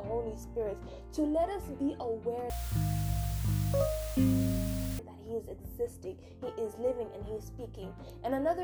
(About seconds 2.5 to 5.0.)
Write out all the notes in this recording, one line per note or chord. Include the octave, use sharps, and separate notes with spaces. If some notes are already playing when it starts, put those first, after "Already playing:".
Already playing: A#1 F5
G#2 D#3
A#1
G#2 D#3
C#5
G#1 D#5
G#2 F#3 C4
G#1